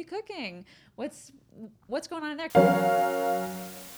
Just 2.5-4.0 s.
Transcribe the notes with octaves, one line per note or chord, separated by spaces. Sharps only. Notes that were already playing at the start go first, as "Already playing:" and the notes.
F#3 C#4 A#4 F5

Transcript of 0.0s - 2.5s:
you cooking? What's what's going on in there?